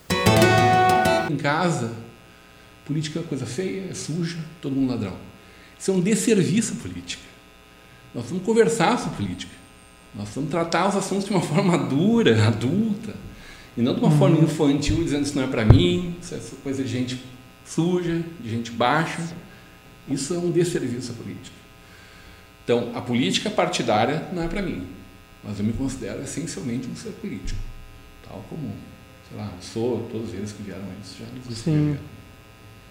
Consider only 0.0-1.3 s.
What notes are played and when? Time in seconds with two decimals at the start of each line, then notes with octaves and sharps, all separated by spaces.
0.10 F#3 B4
0.26 A2 A4
0.36 E4
0.42 A2 F#4
0.58 B3
0.73 F#3
0.89 A2
1.05 A2 E4